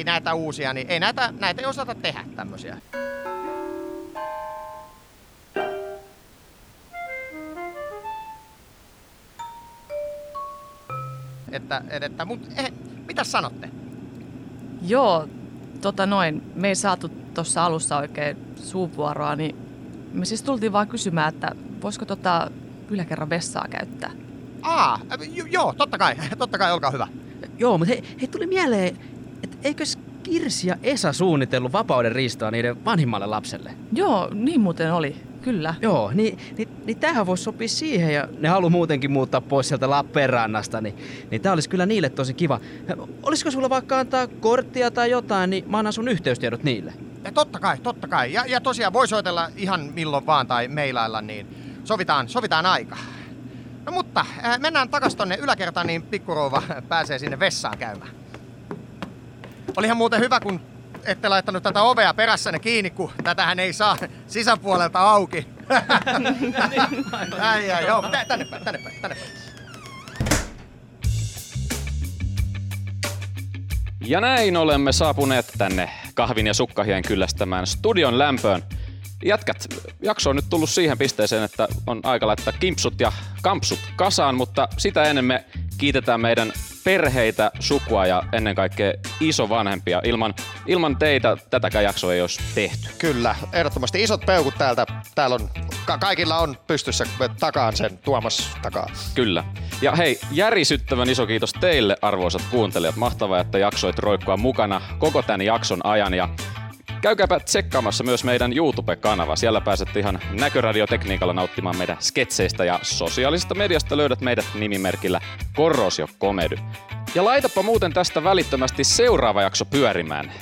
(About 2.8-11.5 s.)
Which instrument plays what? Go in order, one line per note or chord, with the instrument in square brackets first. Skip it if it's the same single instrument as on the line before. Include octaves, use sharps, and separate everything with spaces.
[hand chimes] B3 C#5 B5 F#6 G#6 C#7
F#4 A5 E6
D4 E4 F#4 D5
D#5 G#5 A5 C6 G6
[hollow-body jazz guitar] G4 D#5 F5 G5
[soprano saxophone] F5
C5
D#4
F4
D5
G#4
A5
[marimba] A#5
D5
C#6
C3